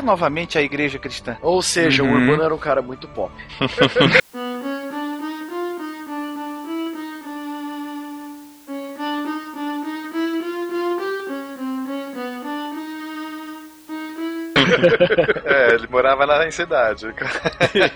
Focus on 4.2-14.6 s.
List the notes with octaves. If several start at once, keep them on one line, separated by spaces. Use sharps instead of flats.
B3
C#4
D4
D#4
F4
D#4
D4
D4
E4
D#4
D4
C#4
D4
D#4
D4
D#4
E4
F4
F4
G4
C#4
C4
C#4
B3
D4
D#4
D#4
E4